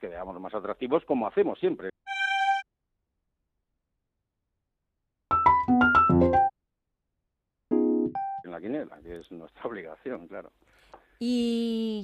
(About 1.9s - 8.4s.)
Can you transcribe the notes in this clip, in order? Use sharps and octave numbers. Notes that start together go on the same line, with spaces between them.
G5
E6
B5
B3
F6
E6
F2
C5
G5
B3 C#4 D#4 F4 G#4
G5